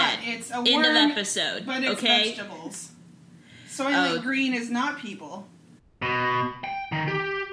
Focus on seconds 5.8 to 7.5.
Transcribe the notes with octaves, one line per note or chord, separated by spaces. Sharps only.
B2
G5
D#3
G4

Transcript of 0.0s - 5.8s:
Not. It's a worm, End of episode. But it's okay, vegetables. Soylent Oh. Green is not people.